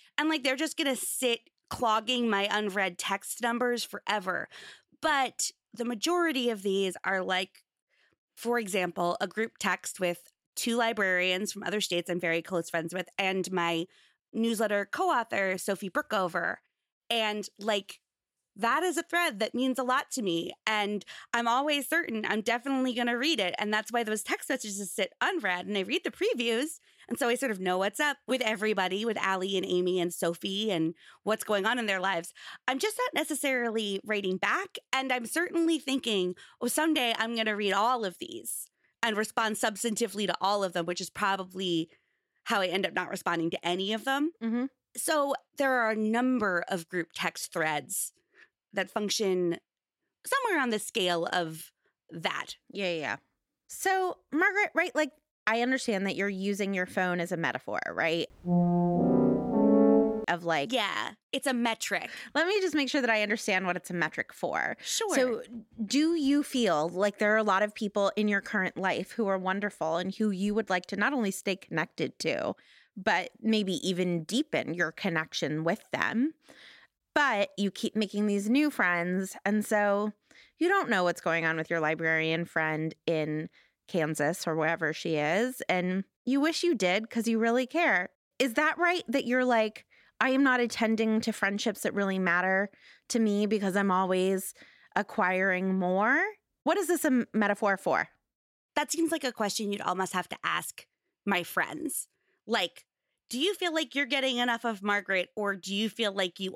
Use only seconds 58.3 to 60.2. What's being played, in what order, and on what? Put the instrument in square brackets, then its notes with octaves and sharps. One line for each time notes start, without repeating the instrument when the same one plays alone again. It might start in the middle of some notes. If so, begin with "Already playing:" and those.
[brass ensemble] F3
F#2 D#3 F#3 G3 B3
G#3 A3 C#4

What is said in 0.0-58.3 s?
And like, they're just going to sit clogging my unread text numbers forever. But the majority of these are like, for example, a group text with two librarians from other states I'm very close friends with, and my newsletter co author, Sophie Brookover. And like, that is a thread that means a lot to me. And I'm always certain I'm definitely going to read it. And that's why those text messages sit unread and I read the previews. And so I sort of know what's up with everybody, with Allie and Amy and Sophie and what's going on in their lives. I'm just not necessarily writing back. And I'm certainly thinking, oh, someday I'm going to read all of these and respond substantively to all of them, which is probably how I end up not responding to any of them. Mm-hmm. So there are a number of group text threads that function somewhere on the scale of that. Yeah, yeah. So, Margaret, right? Like, I understand that you're using your phone as a metaphor, right?